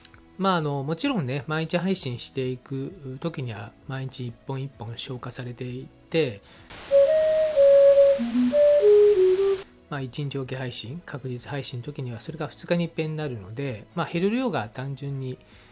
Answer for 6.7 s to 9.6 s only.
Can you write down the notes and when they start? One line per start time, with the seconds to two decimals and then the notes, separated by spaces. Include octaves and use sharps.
6.91 C#5
7.07 D#5
7.55 C#5
7.96 C#5
8.18 A#3
8.33 B3
8.52 D5
8.81 G#4
9.15 F#4
9.37 G4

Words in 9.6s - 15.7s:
まあ、1日おき配信、確実配信の時にはそれが2日に一遍になるので、まあ、減る量が単純に、